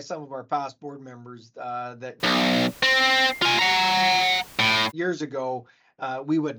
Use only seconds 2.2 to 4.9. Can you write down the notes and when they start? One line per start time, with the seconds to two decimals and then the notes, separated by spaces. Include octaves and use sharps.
2.23 B1
2.83 C4
3.42 F4 G#5
3.59 F#5 A#5
4.59 A2